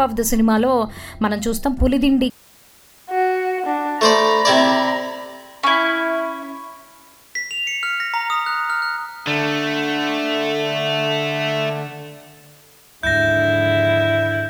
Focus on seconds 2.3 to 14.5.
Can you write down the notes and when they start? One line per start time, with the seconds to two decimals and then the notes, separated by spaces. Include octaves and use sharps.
3.10 F#4
3.66 D4
4.01 A3 C5 D5 A#5 B5
4.45 C3 E4 D5
5.63 C#4 E4
7.35 B6
7.51 F7
7.67 C#7
7.83 F6
8.00 A#6
8.14 A#5
8.30 D#6
8.46 F#6
8.70 F6
8.82 F#6
9.27 D3 A3
13.03 D#2 G#2 D3 F3 G#3 E4 G6 A#6